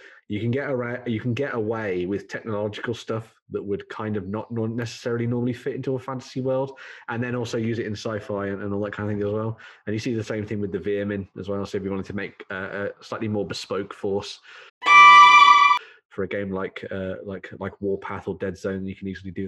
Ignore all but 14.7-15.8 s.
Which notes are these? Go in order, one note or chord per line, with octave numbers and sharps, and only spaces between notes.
B5 D6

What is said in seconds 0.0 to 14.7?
you can get around, you can get away with technological stuff that would kind of not necessarily normally fit into a fantasy world, and then also use it in sci-fi and, and all that kind of thing as well. And you see the same thing with the Veer-myn as well. So if you wanted to make uh, a slightly more bespoke force